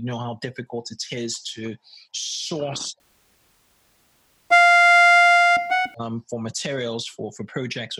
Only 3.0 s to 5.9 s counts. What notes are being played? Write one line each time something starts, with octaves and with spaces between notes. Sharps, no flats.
F5
F#5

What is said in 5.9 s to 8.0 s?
um, for materials for, for projects